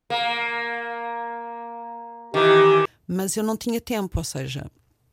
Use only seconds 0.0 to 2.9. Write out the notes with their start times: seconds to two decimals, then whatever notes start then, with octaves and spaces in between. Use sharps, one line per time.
0.10 A#3
2.34 D#3 E3 G4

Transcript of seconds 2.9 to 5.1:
mas eu não tinha tempo, ou seja,